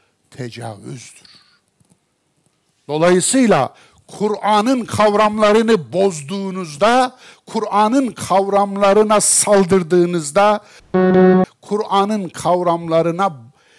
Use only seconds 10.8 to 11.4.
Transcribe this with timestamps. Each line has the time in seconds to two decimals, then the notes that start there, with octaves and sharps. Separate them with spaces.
10.94 F#3
11.14 F#3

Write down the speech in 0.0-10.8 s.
tecavüzdür. Dolayısıyla Kur'an'ın kavramlarını bozduğunuzda, Kur'an'ın kavramlarına saldırdığınızda,